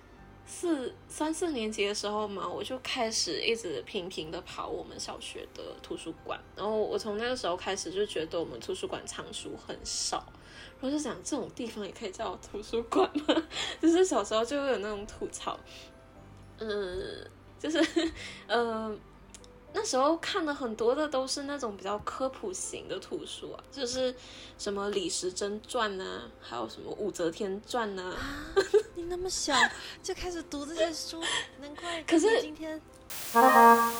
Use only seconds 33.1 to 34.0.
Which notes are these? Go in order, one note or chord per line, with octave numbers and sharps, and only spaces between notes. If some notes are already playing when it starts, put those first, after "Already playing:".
A#3
C4
D#5
A#3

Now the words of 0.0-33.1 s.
四三四年级的时候嘛，我就开始一直频频的跑我们小学的图书馆，然后我从那个时候开始就觉得我们图书馆藏书很少，然后就想这种地方也可以叫图书馆吗？就是小时候就会有那种吐槽，嗯。就是，嗯，那时候看的很多的都是那种比较科普型的图书啊，就是什么李时珍传呐，还有什么武则天传呐。你那么小就开始读这些书，难怪。可是今天